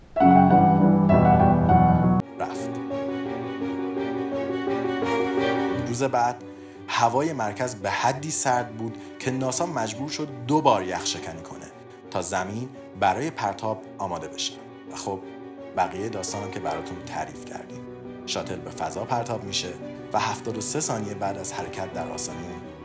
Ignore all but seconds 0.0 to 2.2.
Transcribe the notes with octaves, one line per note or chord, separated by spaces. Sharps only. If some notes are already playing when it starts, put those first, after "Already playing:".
E5
F#2 C#3 F#3 F#5
F#5
G5
G2 E3 G3 F#5
G2 E3 G3
E2 B2 G3 E5
F#5
E2 B2 G3 G5
E2 B2 F#3 F#5
B2 F#3